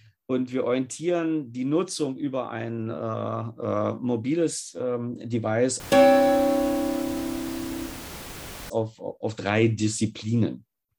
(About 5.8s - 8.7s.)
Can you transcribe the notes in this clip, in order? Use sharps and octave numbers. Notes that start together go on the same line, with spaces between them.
C4 D4 E4 C#5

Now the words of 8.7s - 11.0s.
auf, auf drei Disziplinen.